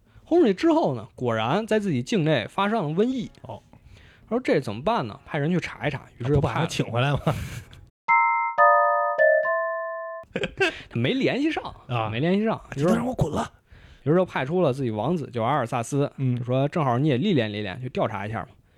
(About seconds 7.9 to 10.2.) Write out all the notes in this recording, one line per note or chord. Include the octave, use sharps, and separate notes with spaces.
A#5 C6 E6 C7
D5 F5 A#5 B5 D#6 A6
C#5 D#5 E5 A6
E5 C6 A6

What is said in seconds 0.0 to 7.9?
轰出去之后呢，果然在自己境内发生了瘟疫。哦，他说这怎么办呢？派人去查一查，于是就把他请回来吗？